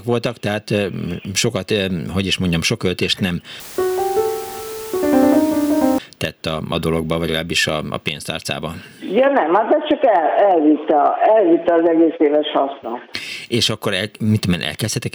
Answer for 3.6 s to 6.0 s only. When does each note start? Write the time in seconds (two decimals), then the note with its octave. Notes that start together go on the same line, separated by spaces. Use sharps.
3.78 F#4
3.98 G4
4.16 A4
4.93 F#4
5.03 D4
5.13 C4
5.23 D4
5.32 D#4
5.51 D4
5.70 D#4
5.81 C4